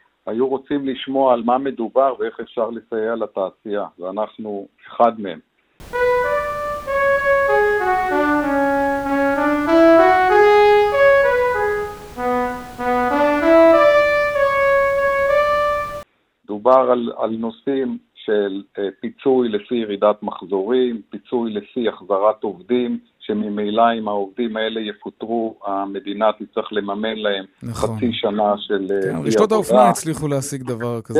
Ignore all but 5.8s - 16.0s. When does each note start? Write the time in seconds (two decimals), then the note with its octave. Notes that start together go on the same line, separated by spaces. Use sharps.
5.93 B4
6.24 D5
6.86 C#5
7.18 C#5
7.48 G#4
7.80 F#4
8.11 D4
8.42 C#4
9.04 C#4
9.36 D4
9.67 E4
9.98 F#4
10.30 G#4
10.92 C#5
11.23 B4
11.54 G#4
12.17 B3
12.79 B3
13.11 D4
13.41 E4
13.73 D5
14.35 C#5
14.97 C#5
15.29 D5